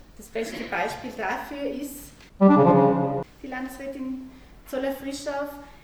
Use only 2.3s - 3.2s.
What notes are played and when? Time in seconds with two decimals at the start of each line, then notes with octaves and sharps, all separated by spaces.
2.41 G3
2.49 D4
2.57 C#3
2.65 F3
2.73 C#3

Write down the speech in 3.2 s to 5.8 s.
die Landesrätin Zoller-Frischauf.